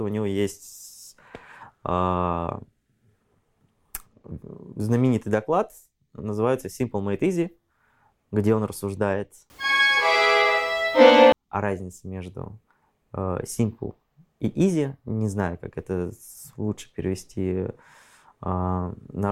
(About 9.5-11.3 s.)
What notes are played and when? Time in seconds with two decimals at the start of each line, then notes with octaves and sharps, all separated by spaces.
9.62 G#5 C#6 G#6
10.02 G#4 B4 E5 D6
10.44 E5
10.95 A#3 B3 D4 D#4 C5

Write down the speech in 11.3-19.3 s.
о разнице между э, simple и easy. Не знаю, как это лучше перевести э, на